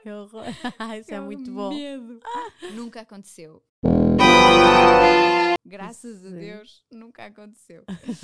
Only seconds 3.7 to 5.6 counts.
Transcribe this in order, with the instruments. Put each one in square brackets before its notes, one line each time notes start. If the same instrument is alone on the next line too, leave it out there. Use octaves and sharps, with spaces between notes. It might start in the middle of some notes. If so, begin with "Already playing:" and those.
[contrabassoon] E1
[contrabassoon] G1 [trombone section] F3 F#3 B3 [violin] G5 D#6 [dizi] B5
[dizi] A5
[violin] F4